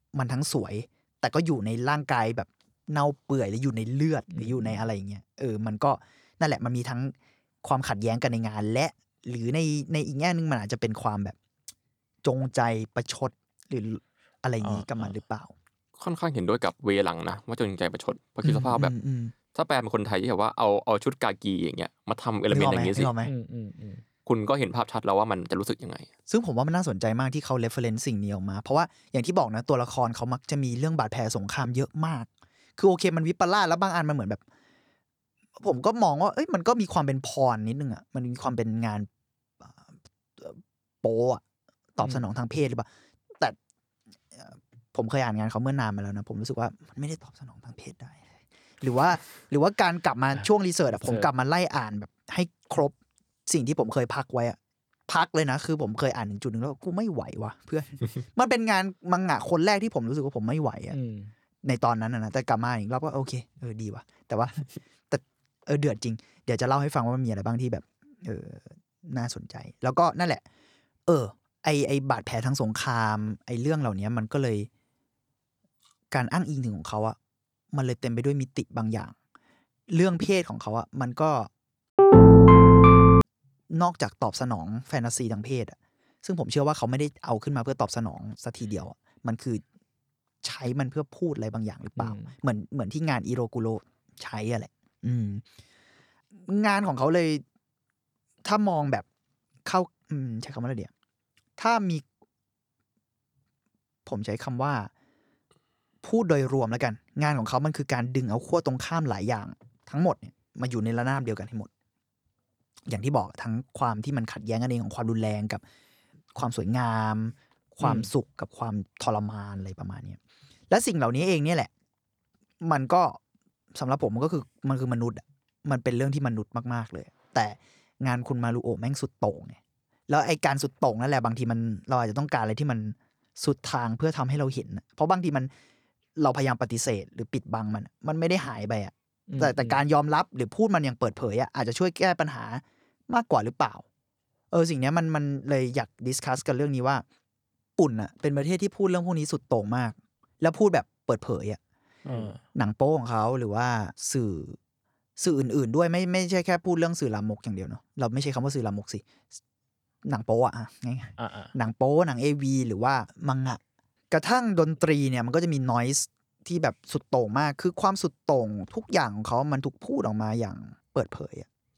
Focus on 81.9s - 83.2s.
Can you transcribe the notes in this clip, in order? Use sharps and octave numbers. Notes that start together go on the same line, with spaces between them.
G4
A1 A2 F3 C4 A4
C6
D6